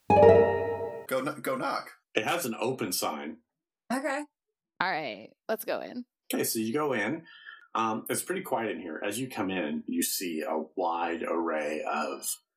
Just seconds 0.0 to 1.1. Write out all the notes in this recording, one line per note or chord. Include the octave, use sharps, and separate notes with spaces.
G#5
D5
A#4
E5
A#4